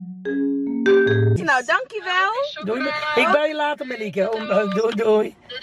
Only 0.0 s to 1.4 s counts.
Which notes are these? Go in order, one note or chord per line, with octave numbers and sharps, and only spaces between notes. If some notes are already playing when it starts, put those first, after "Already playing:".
Already playing: F#3
C#4 G#4
A#3
G4
A2 G#4